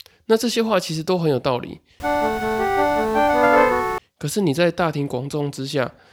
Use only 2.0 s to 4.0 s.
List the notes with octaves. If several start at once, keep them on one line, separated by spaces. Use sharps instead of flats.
D4 F#5
A3
A3
G4
D4
A3
D4 G5
B3 F#5
F5
A4 C5
F#4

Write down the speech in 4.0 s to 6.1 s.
可是你在大庭广众之下